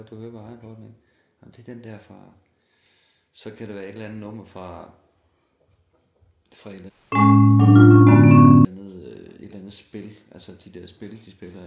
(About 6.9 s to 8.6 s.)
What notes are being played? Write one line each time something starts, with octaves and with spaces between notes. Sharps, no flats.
A2 G#3 C#4
A2 F#3 D4
F4
C#4
F#2 D3 G#3 B3
B3
C#4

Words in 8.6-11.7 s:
andet, øh, et eller andet spil. Altså, de der spil, de spiller,